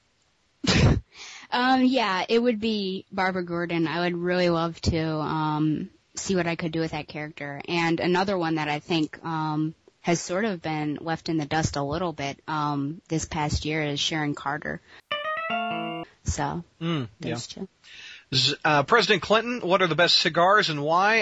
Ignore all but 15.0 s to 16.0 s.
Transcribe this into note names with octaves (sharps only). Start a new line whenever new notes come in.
D5
D#5
E5
A3 F5
E3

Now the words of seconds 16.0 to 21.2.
So mm, those yeah. two. Uh, President Clinton, what are the best cigars and why?